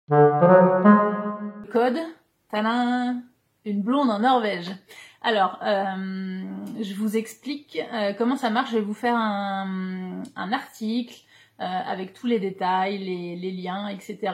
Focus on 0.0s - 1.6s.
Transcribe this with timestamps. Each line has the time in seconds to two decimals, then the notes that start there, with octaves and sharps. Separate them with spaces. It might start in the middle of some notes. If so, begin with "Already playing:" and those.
0.11 D3
0.41 F3
0.47 F#3
0.84 G#3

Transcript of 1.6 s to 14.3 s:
code, tadam, une blonde en Norvège. Alors, je vous explique comment ça marche. Je vais vous faire un article euh, avec tous les détails, les, les, liens, etc.